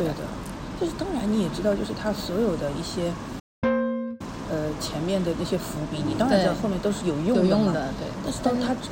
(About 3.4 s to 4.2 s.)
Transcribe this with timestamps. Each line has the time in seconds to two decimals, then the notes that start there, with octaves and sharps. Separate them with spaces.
3.63 A#3 C5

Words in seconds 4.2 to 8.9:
呃前面的那些伏笔，你当然知道后面都是有用有用的，对。但是当他